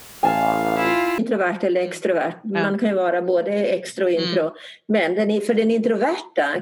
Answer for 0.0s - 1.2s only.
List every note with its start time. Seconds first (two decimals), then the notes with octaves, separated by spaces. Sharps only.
0.23 A1 F5 G#5 A5
0.77 E4 F4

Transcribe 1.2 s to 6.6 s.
introvert eller extrovert. Ja. Man kan ju vara både extro och intro. Mm. Men den, för den introverta